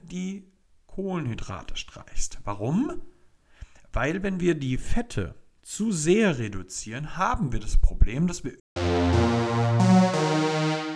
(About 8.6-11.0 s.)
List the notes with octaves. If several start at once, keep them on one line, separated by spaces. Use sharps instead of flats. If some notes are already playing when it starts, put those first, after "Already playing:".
F2
A#2
F#3
D#3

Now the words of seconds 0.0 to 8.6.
die Kohlenhydrate streichst. Warum? Weil wenn wir die Fette zu sehr reduzieren, haben wir das Problem, dass wir